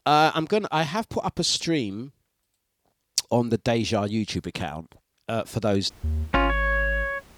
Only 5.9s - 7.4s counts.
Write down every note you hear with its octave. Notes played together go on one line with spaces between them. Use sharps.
D#2
G#1 C#4 F4
C#5